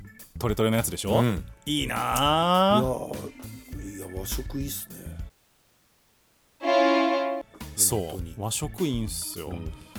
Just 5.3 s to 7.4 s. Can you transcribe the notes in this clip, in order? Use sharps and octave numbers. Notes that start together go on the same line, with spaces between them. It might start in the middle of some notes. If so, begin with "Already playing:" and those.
C#4 E4 F4